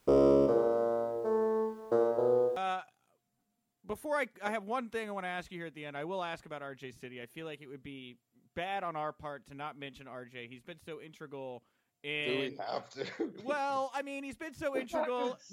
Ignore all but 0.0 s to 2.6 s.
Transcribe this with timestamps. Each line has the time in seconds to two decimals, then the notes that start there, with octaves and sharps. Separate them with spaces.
0.07 C#2
0.48 A#2
1.24 A3
1.91 A#2
2.18 B2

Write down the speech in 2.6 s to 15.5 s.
Uh before I, I have one thing I want to ask you here at the end. I will ask about RJ City. I feel like it would be bad on our part to not mention RJ. He's been so integral in. Do we have to? well, I mean, he's been so integral